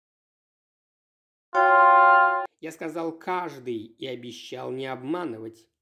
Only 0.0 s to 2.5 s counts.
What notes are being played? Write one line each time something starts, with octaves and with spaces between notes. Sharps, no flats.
F4 F#4 C#5 G5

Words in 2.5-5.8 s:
Я сказал «каждый» и обещал не обманывать.